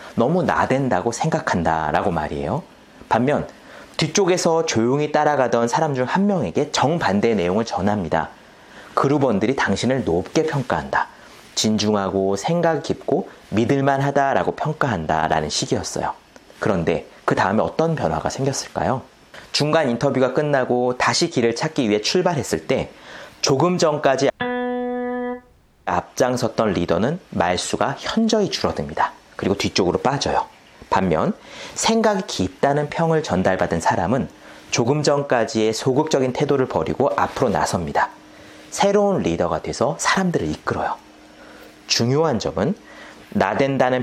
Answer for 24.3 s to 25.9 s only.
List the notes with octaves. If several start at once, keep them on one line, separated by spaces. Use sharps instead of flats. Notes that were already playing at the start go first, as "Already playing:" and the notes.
B3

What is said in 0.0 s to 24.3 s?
너무 나댄다고 생각한다. 라고 말이에요. 반면 뒤쪽에서 조용히 따라가던 사람 중한 명에게 정반대의 내용을 전합니다. 그룹원들이 당신을 높게 평가한다. 진중하고 생각 깊고 믿을만 하다라고 평가한다. 라는 식이었어요. 그런데 그 다음에 어떤 변화가 생겼을까요? 중간 인터뷰가 끝나고 다시 길을 찾기 위해 출발했을 때 조금 전까지